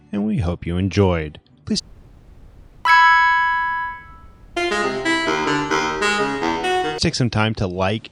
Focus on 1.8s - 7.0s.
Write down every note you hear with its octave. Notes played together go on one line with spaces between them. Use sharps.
B5 E6 G#6 C#7
F4
G#3
C3
E4
D#2
D3
D#2
G#3
C#3
E2
F#4
D#3